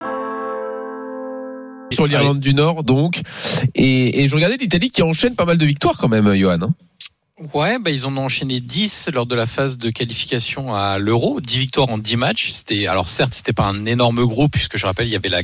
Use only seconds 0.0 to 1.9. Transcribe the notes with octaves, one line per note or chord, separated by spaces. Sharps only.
A3 C4 E4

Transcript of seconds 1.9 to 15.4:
sur l'Irlande du Nord, donc. Et, et je regardais l'Italie qui enchaîne pas mal de victoires quand même, Johan. hein. Ouais, bah ils en ont enchaîné 10 lors de la phase de qualification à l'Euro, 10 victoires en 10 matchs. C'était alors certes, c'était pas un énorme groupe puisque je rappelle, il y avait la